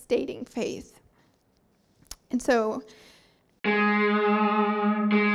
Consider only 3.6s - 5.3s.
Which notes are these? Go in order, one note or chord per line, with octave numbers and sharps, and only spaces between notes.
G#3
G#3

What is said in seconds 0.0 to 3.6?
stating faith. And so,